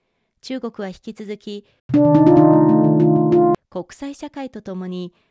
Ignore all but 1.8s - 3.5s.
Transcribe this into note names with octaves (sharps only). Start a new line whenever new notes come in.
C3 D4
D#3
D#4
C3
F4
D#3 D#4
A3
A3
D#3
D#3 F4
D#3
D#3 F4